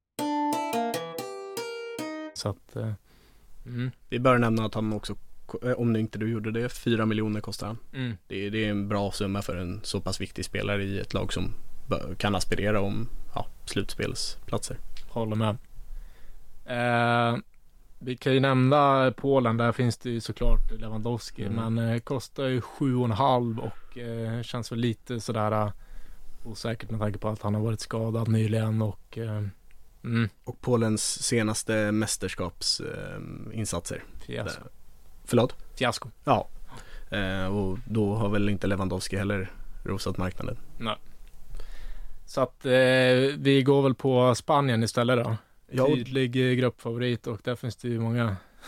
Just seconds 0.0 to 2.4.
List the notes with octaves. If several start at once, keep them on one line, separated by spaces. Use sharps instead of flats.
D4
E4
A#3
E3
G4
A#4
D#4